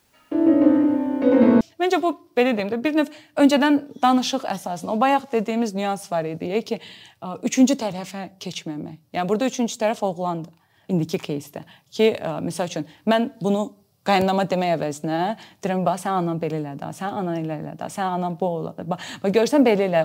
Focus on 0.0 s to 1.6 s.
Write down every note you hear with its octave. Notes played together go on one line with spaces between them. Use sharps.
D4 E4
C#4 D#4
C4 D4
B3 C#4
A#3 C4
A3 B3